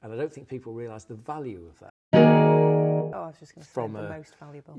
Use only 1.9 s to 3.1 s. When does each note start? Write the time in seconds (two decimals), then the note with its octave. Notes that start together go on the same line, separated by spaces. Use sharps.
2.13 D#3 A#3 F#4 G#4 A#4 D5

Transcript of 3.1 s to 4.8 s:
Oh, I was just going to say, from the a, most valuable.